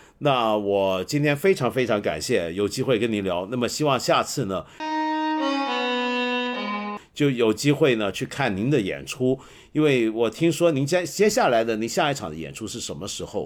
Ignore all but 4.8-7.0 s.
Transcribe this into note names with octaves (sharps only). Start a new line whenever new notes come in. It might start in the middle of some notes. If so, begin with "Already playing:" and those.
Already playing: D#4
C#4
B3
G#3